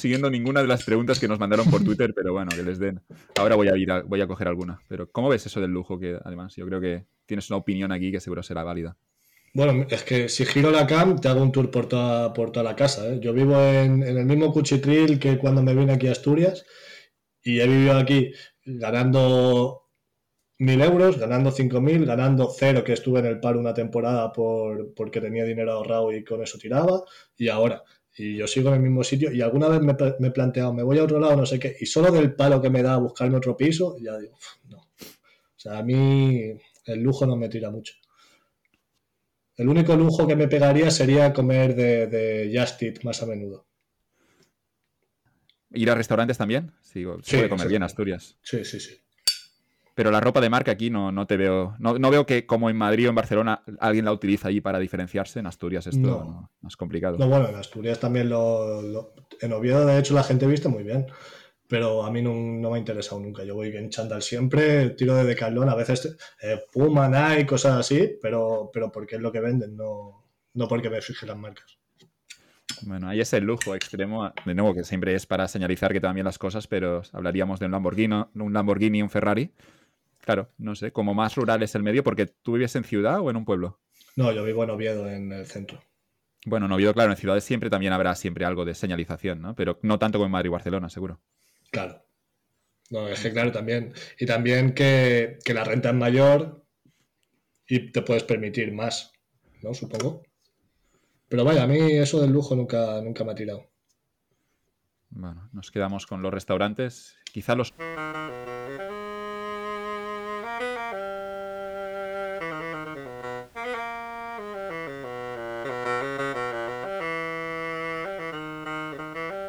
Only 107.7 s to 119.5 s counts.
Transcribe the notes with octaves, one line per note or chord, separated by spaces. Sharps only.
E3
D#3
D#3
B2
B2
C#3
G3
G#3
A#3
B3
A#3
G3
E3
D#3
E3
D#3
D#3
C#3
B2
B2
A#3
B3
A#3
G#3
G3
E3
C#3
B2
A#2
C#3
B2
B2
C#3
C#3
B2
A#2
B2
G3
E3
G3
E3
D#3
D#3
C#3
D#3
E3
G3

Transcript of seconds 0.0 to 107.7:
siguiendo ninguna de las preguntas que nos mandaron por Twitter, pero bueno, que les den. Ahora voy a ir voy a coger alguna. Pero ¿cómo ves eso del lujo? Que además yo creo que tienes una opinión aquí que seguro será válida. Bueno, es que si giro la cam, te hago un tour por toda, por toda la casa. ¿eh? Yo vivo en, el mismo cuchitril que cuando me vine aquí a Asturias y he vivido aquí ganando mil euros, ganando cinco mil, ganando cero, que estuve en el paro una temporada por, porque tenía dinero ahorrado y con eso tiraba, y ahora y yo sigo en el mismo sitio y alguna vez me, he planteado, me voy a otro lado, no sé qué, y solo del palo que me da buscarme otro piso, ya digo, no. O sea, a mí el lujo no me tira mucho. El único lujo que me pegaría sería comer de, de Just Eat más a menudo. ¿Ir a restaurantes también? Sí, sí puede comer bien Asturias. Sí, sí, sí. Pero la ropa de marca aquí no, no te veo. No, veo que como en Madrid o en Barcelona alguien la utiliza ahí para diferenciarse. En Asturias esto no. es complicado. No, bueno, en Asturias también lo, En Oviedo, de hecho, la gente viste muy bien. Pero a mí no, me ha interesado nunca. Yo voy en chándal siempre, tiro de decalón, a veces eh, Puma, Nike, cosas así, pero, pero porque es lo que venden, no, no porque me fije las marcas. Bueno, ahí es el lujo extremo, de nuevo, que siempre es para señalizar que también las cosas, pero hablaríamos de un Lamborghini, un Lamborghini y un Ferrari. Claro, no sé, como más rural es el medio, porque tú vives en ciudad o en un pueblo. No, yo vivo en Oviedo, en el centro. Bueno, en Oviedo, claro, en ciudades siempre también habrá siempre algo de señalización, ¿no? Pero no tanto como en Madrid y Barcelona, seguro. Claro. No, es que claro, también. Y también que, que la renta es mayor y te puedes permitir más, ¿no? Supongo. Pero vaya, a mí eso del lujo nunca, nunca me ha tirado. Bueno, nos quedamos con los restaurantes. Quizá los